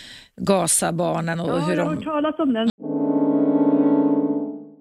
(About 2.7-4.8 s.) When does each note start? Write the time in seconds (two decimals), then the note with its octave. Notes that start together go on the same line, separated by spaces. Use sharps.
2.81 D#3 G#3 A3 B3 C#4 D4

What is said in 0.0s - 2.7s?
Gaza-barnen och Ja, hur jag har de... hört talas om den.